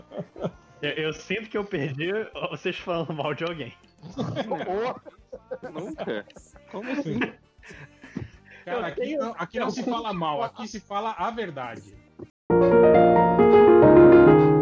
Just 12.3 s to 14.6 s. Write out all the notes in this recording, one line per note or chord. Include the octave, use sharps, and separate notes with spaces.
A#1 A#4
C#5
A#3 A#4
D#5
A#1 F5
A#1 A#5
A#3 G#4
G#4
A#3
F4
C#2 D#4
F4
C#3
F4
D#3 G#4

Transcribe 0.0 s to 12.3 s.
eu, eu sinto que eu perdi vocês falando mal de alguém. Ou, Nunca. Como assim? Cara, aqui não, aqui não se fala mal, aqui se fala a verdade.